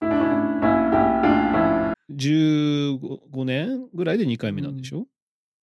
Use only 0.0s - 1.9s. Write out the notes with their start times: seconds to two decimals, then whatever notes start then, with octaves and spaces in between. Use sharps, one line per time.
0.01 A2 E4
0.11 D4
0.20 C#4 E4
0.31 A2 D4
0.62 A#1 C#4 E4
0.92 A#1 E4 G4
1.23 A2 D4 F4
1.53 F3 C#4 E4